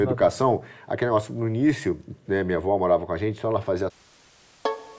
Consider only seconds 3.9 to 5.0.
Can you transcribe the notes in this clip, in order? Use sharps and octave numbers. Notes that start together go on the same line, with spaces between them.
A4 C#5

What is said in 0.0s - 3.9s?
educação, aquele negócio, no início, né, minha avó morava com a gente, então ela fazia